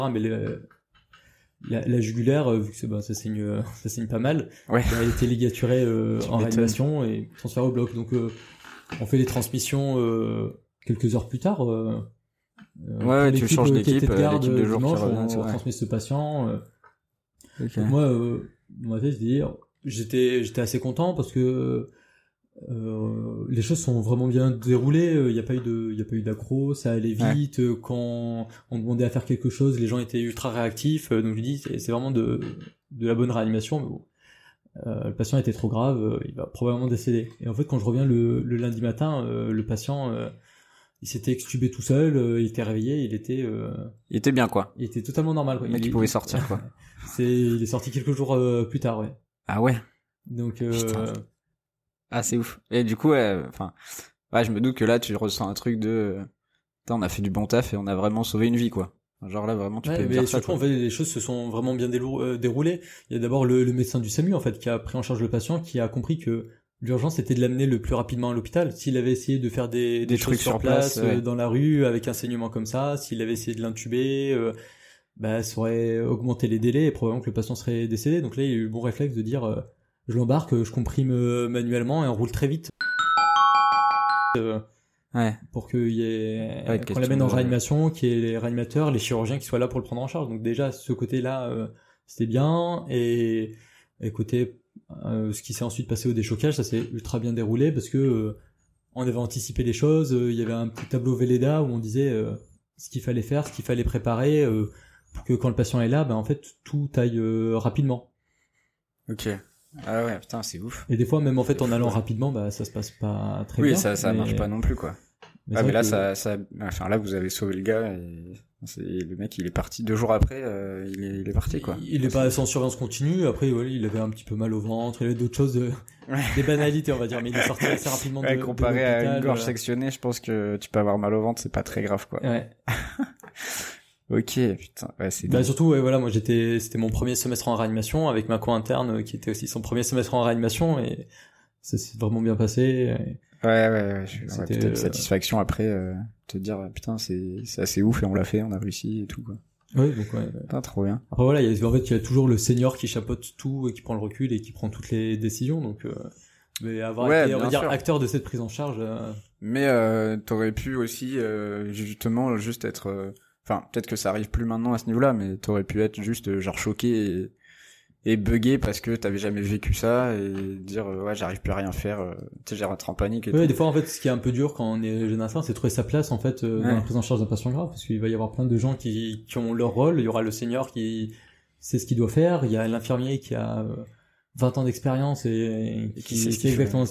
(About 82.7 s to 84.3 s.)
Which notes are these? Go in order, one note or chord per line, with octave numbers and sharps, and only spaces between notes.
F#6
E6
G#5
C#6
G#5
G#5
G#5
F#6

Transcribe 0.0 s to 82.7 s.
Mais le- la, la jugulaire, euh, vu que bah, ça saigne, euh, ça saigne pas mal, Ouais. bah, elle était ligaturée euh, en réanimation et transférée au bloc. Donc euh, on fait les transmissions euh, quelques heures plus tard. Ouais, tu changes qui d'équipe, de garde, l'équipe de jour qui dimanche, revient, on, on transmet ce patient. donc moi, euh, ma dis, j'étais, j'étais assez content parce que euh, les choses sont vraiment bien déroulées. Il n'y a pas eu de, il y a pas eu d'accro, ça allait Ouais. vite. euh, Quand on demandait à faire quelque chose, les gens étaient ultra réactifs. euh, Donc je dis, c'est vraiment de, de la bonne réanimation. Mais bon, euh, le patient était trop grave, euh, il va probablement décéder. Et en fait, quand je reviens le, le lundi matin, euh, le patient, euh, il s'était extubé tout seul, euh, il était réveillé, il était, euh, Il était bien quoi. il était totalement normal. Quoi. Le mec, il pouvait sortir, quoi. C'est, il est sorti quelques jours euh, plus tard, ouais. Ah ouais. Donc, euh, Putain. Ah c'est ouf. Et du coup, enfin, ouais, je me doute que là, tu ressens un truc de, Putain, on a fait du bon taf et on a vraiment sauvé une vie quoi. Genre là, vraiment, tu ouais, peux mais dire surtout, en fait, les choses se sont vraiment bien euh, déroulées. Il y a d'abord le, le médecin du SAMU, en fait, qui a pris en charge le patient, qui a compris que l'urgence était de l'amener le plus rapidement à l'hôpital. S'il avait essayé de faire des, des, trucs sur place, place, ouais. euh, dans la rue, avec un saignement comme ça, s'il avait essayé de l'intuber, euh, bah, ça aurait augmenté les délais et probablement que le patient serait décédé. Donc là, il y a eu le bon réflexe de dire, euh, je l'embarque, je comprime euh, manuellement et on roule très vite.